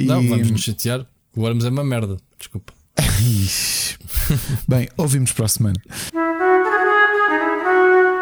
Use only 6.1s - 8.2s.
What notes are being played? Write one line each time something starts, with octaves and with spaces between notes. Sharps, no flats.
E4
F#4
A4
G#4
F#4
G#4
G#4
D#4
E4
E4
F#4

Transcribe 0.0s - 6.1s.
Não, vamos nos chatear. O Worms é uma merda. Desculpa. Bem, ouvimos para a semana.